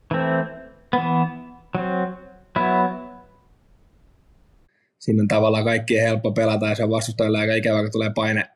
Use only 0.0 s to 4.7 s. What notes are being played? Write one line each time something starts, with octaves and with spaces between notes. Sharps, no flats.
E3 A3 C4
E3 B3
F#3 C4
F#3 B3 E4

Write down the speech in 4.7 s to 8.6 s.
siinä on tavallaan kaikki helppo pelata ja se on vastustajille aika ikävä, kun tulee paine